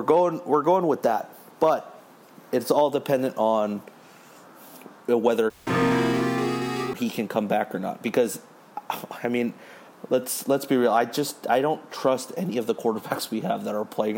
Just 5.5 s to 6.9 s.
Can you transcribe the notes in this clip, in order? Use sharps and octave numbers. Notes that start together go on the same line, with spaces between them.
C3 F3 A#3 D#4 F4
E4 F#4
F4 G4
F#4 G#4
F#4 G#4
G4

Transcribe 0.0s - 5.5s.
going we're going with that, but it's all dependent on whether